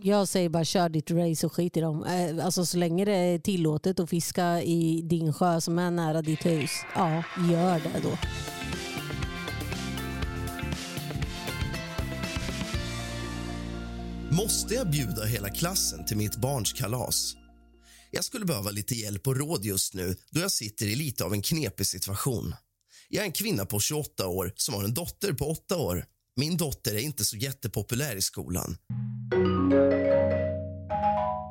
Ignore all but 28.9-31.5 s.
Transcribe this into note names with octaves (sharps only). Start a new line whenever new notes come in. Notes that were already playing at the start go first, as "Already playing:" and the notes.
Already playing: B2 G#3
F#2 F#3 F#4 B4
D#4
C#4
G#4 C#5
B4 D#5
C#5
F#2 D#3 G#3 B4 D#5
B4 D#5
D#2 D#3 G#3 D#5 G#5
D#5 G#5
F#5 B5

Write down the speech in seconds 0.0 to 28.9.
Jag säger bara kör ditt race och skit i dem. Eh, Alltså så länge det är tillåtet att fiska i din sjö som är nära ditt hus, ja gör det då. Måste jag bjuda hela klassen till mitt barns kalas? Jag skulle behöva lite hjälp och råd just nu då jag sitter i lite av en knepig situation. Jag är en kvinna på 28 år som har en dotter på 8 år. Min dotter är inte så jättepopulär i skolan.